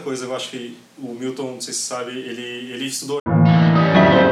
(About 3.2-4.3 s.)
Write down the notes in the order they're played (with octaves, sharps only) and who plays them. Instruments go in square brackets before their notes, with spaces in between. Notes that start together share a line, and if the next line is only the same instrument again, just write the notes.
[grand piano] A2 E3 A#3
[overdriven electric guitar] D3 D#4
[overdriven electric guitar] G3 C#4 [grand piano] D#6
[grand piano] F2 [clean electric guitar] F#3 E4 E5
[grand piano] G#3 [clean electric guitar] C4 C5